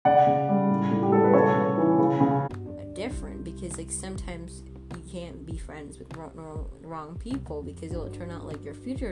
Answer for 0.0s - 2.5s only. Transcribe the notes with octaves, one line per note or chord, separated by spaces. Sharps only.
C#3 D5 F#5
C#3
G3
A2
A2
G4
G3 A4
B4
C#3 A4 C#5
C#3
E3
C#3
C#3